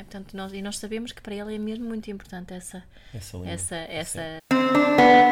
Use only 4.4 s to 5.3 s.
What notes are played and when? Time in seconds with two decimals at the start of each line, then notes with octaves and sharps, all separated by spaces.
4.51 C4
4.75 D4
4.98 B3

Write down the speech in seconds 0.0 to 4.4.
Portanto, nós, e nós sabemos que para ele é mesmo muito importante essa, essa, essa, essa